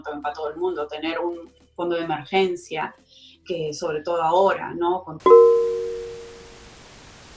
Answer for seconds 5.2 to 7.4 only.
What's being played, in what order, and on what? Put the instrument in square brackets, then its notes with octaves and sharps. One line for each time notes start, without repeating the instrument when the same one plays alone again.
[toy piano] F#4 A#4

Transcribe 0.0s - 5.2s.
también para todo el mundo, tener un fondo de emergencia, que sobre todo ahora, ¿no? Con